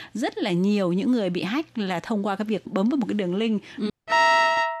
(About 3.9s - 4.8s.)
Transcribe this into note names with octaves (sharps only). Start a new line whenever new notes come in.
E5 A#5